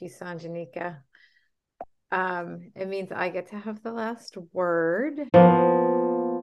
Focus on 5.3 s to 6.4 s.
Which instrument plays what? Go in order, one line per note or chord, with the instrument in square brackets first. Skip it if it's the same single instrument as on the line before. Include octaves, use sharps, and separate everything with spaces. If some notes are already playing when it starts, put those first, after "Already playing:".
[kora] F3 A#3 B3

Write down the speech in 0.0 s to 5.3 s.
you, Sanjanika. Um, it means I get to have the last word.